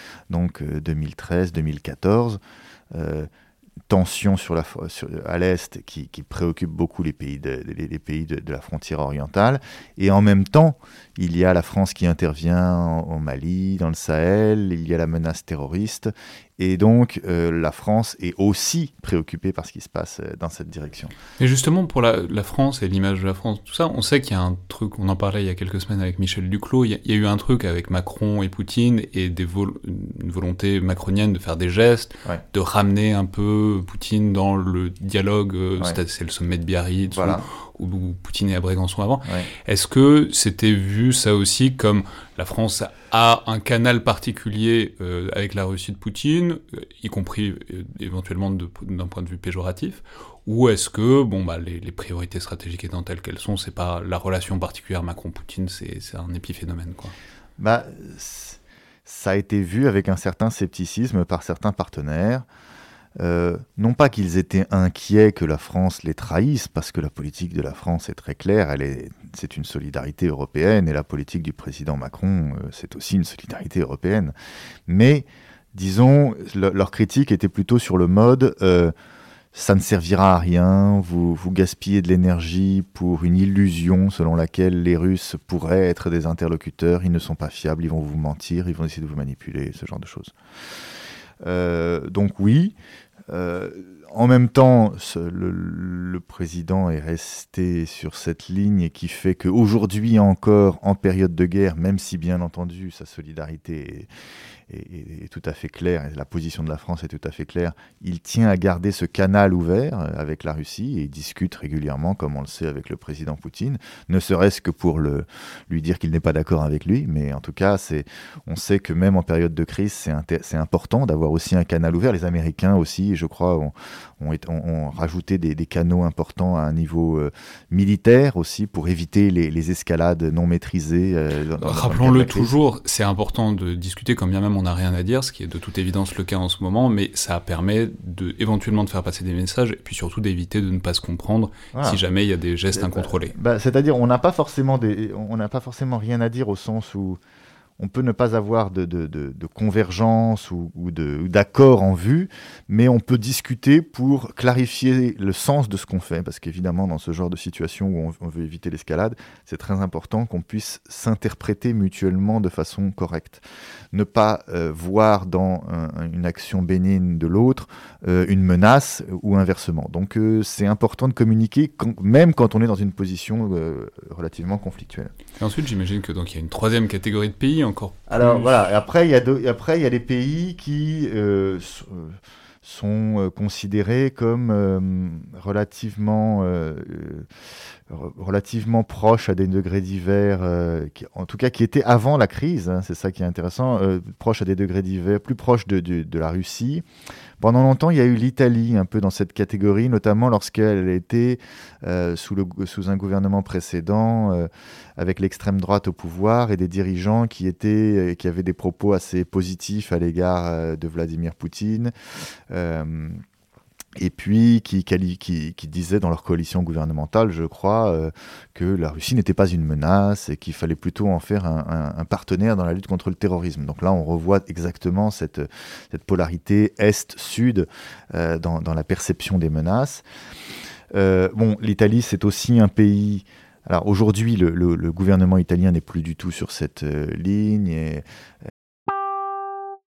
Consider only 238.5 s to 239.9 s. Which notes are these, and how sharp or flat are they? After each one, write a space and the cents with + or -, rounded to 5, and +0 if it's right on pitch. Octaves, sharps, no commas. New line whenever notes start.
G4 +5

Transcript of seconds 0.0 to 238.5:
donc 2013-2014 tension sur la, à l'Est qui, préoccupe beaucoup les pays, de, les, pays de, la frontière orientale. Et en même temps, il y a la France qui intervient au Mali, dans le Sahel, il y a la menace terroriste. Et donc, euh, la France est aussi préoccupée par ce qui se passe euh, dans cette direction. Et justement, pour la, France et l'image de la France, tout ça, on sait qu'il y a un truc, on en parlait il y a quelques semaines avec Michel Duclos, il y a, eu un truc avec Macron et Poutine et des une volonté macronienne de faire des gestes, de ramener un peu Poutine dans le dialogue, euh, c'est le sommet de Biarritz, voilà où Poutine et à Brégançon avant. Est-ce que c'était vu ça aussi comme la France a un canal particulier euh, avec la Russie de Poutine, euh, y compris euh, éventuellement d'un point de vue péjoratif, ou est-ce que bon bah les, priorités stratégiques étant telles qu'elles sont, c'est pas la relation particulière Macron-Poutine, c'est un épiphénomène quoi. Bah ça a été vu avec un certain scepticisme par certains partenaires. Euh, non pas qu'ils étaient inquiets que la France les trahisse, parce que la politique de la France est très claire, c'est une solidarité européenne, et la politique du président Macron, euh, c'est aussi une solidarité européenne. Mais, disons, leur critique était plutôt sur le mode, euh, ça ne servira à rien, vous, vous gaspillez de l'énergie pour une illusion selon laquelle les Russes pourraient être des interlocuteurs, ils ne sont pas fiables, ils vont vous mentir, ils vont essayer de vous manipuler, ce genre de choses. Donc oui, euh, en même temps, le, président est resté sur cette ligne qui fait qu'aujourd'hui encore, en période de guerre, même si bien entendu sa solidarité est, tout à fait clair, et la position de la France est tout à fait claire, il tient à garder ce canal ouvert euh, avec la Russie et discute régulièrement, comme on le sait, avec le président Poutine, ne serait-ce que pour lui dire qu'il n'est pas d'accord avec lui, mais en tout cas, on sait que même en période de crise, c'est, important d'avoir aussi un canal ouvert. Les Américains aussi, je crois, ont, ont, rajouté des, canaux importants à un niveau euh, militaire aussi pour éviter les, escalades non maîtrisées. Euh, Rappelons-le toujours, c'est important de discuter quand bien même on n'a rien à dire, ce qui est de toute évidence le cas en ce moment, mais ça permet de, éventuellement de faire passer des messages et puis surtout d'éviter de ne pas se comprendre si jamais il y a des gestes incontrôlés. Bah, c'est-à-dire, on n'a pas forcément des, on n'a pas forcément rien à dire au sens où on peut ne pas avoir de, convergence ou, d'accord en vue, mais on peut discuter pour clarifier le sens de ce qu'on fait, parce qu'évidemment, dans ce genre de situation où on, veut éviter l'escalade, c'est très important qu'on puisse s'interpréter mutuellement de façon correcte. Ne pas euh, voir dans une action bénigne de l'autre euh, une menace ou inversement. Donc euh, c'est important de communiquer, même quand on est dans une position relativement conflictuelle. Ensuite, j'imagine que donc il y a une troisième catégorie de pays encore. Alors voilà, et après il y a après il y a des pays qui euh, euh, sont euh, considérés comme relativement relativement proches à des degrés divers, en tout cas qui étaient avant la crise, hein, c'est ça qui est intéressant, proches à des degrés divers, plus proches de, de la Russie, pendant longtemps, il y a eu l'Italie un peu dans cette catégorie, notamment lorsqu'elle était euh, sous, un gouvernement précédent, euh, avec l'extrême droite au pouvoir et des dirigeants qui, étaient, euh, qui avaient des propos assez positifs à l'égard de Vladimir Poutine et puis qui, disaient dans leur coalition gouvernementale, je crois, euh, que la Russie n'était pas une menace et qu'il fallait plutôt en faire un, partenaire dans la lutte contre le terrorisme. Donc là, on revoit exactement cette, polarité Est-Sud euh, dans, dans, la perception des menaces. Euh, bon, l'Italie, c'est aussi un pays alors aujourd'hui, le, gouvernement italien n'est plus du tout sur cette euh, ligne et,